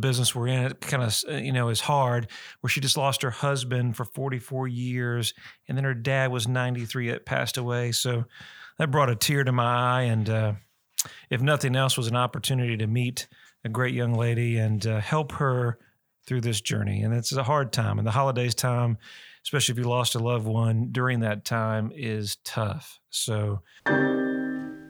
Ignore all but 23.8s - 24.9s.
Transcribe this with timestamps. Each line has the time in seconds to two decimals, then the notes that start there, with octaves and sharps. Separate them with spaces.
23.86 D#3 C4 G4 D5 G6 A6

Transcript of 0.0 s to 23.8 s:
business we're in. It kind of, you know, is hard where she just lost her husband for 44 years. And then her dad was 93 that passed away. So that brought a tear to my eye. And uh, if nothing else, was an opportunity to meet a great young lady and uh, help her through this journey. And it's a hard time. And the holidays time, especially if you lost a loved one during that time, is tough. So